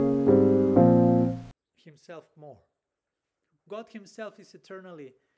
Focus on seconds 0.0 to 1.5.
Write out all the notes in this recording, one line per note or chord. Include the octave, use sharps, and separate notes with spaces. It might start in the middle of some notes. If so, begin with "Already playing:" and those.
Already playing: C#3 A#3 C#4 G#4
G#2 G3 C4
A#2 F3 C4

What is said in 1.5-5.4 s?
himself more. God himself is eternally